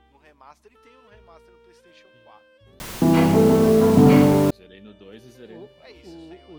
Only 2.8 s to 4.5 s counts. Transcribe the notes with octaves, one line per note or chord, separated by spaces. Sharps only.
E3
G2
A3
A3
A3
G2
D3
D4
G4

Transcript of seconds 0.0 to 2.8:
remaster e tenho no remaster no PlayStation 4.